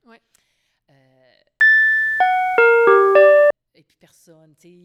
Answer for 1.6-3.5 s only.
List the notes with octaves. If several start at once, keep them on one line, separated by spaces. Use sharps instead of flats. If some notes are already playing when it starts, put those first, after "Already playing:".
A6
F#5
A#4
G4
D5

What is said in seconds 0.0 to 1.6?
Ouais. Euh,